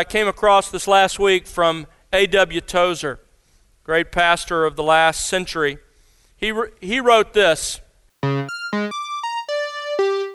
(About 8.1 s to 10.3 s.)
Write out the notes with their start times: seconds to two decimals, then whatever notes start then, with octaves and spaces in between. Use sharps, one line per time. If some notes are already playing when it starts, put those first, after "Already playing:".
8.23 C#3
8.49 F6
8.73 G#3
8.91 D6
9.23 A#5
9.49 D5
9.99 G4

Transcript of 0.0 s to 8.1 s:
came across this last week from A.W. Tozer, great pastor of the last century. He, he wrote this